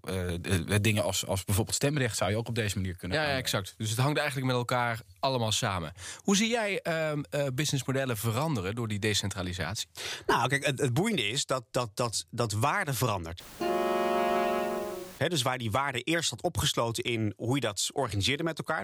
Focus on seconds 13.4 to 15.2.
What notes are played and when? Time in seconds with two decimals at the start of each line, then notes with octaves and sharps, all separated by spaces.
13.61 F#3 G#3 A#3 F4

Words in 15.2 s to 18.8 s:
Hè? Dus waar die waarde eerst had opgesloten in hoe je dat organiseerde met elkaar.